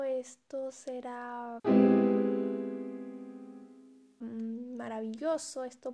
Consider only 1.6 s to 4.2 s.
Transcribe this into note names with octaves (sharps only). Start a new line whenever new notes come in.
G#3 B3 C4 E4 G4 G#4